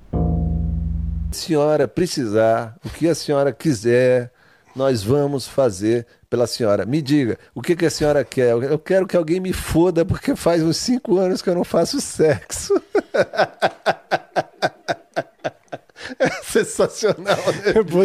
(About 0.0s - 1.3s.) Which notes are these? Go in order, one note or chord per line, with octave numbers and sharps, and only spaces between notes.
A1 D#2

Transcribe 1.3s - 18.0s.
senhora precisar, o que a senhora quiser, nós vamos fazer pela senhora. Me diga, o que, que a senhora quer? Eu quero que alguém me foda porque faz uns cinco anos que eu não faço sexo. É sensacional, né? É bom